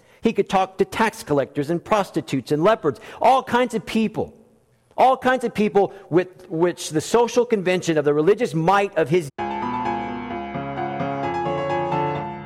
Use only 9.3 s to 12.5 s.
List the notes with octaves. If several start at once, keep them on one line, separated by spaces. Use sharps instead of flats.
C#2 G#5
A5
B2 B5
A5
C#2 G#5
B2
C#2
C#3
C#2 F#5
C#3
F2 G#5
G#5
D3 C#5
C#5
F2 G#5
D3 A5
C#2 A5